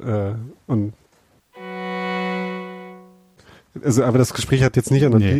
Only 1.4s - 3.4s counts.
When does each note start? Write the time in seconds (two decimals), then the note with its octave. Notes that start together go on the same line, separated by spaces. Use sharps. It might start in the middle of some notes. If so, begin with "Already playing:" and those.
1.59 F#3 F#4 B4